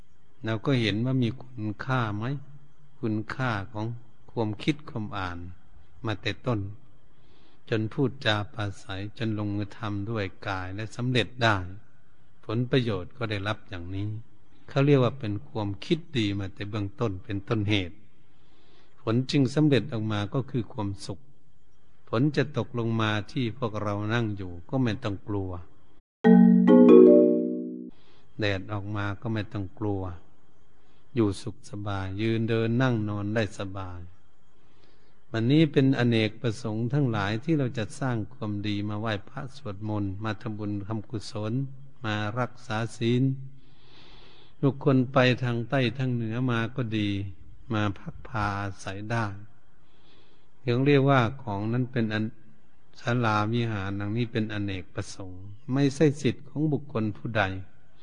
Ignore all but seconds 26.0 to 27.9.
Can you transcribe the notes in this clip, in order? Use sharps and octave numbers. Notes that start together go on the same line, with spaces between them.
F#3 A#3 A4
B3 D#4 G#4 C5
D#4 F#4 A#4
D5